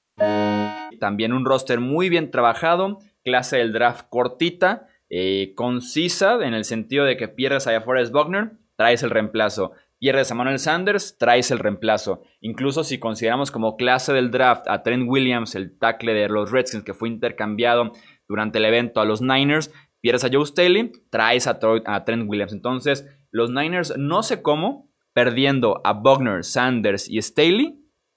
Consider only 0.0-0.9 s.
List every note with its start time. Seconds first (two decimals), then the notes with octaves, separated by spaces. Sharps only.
0.20 G#2 D#4 D#5 F#5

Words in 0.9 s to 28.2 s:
También un roster muy bien trabajado, clase del draft cortita. Eh, concisa en el sentido de que pierdes a Forrest Buckner, traes el reemplazo. Pierdes a Manuel Sanders, traes el reemplazo. Incluso si consideramos como clase del draft a Trent Williams, el tackle de los Redskins que fue intercambiado durante el evento a los Niners, pierdes a Joe Staley, traes a, a Trent Williams. Entonces, los Niners, no sé cómo, perdiendo a Buckner, Sanders y Staley,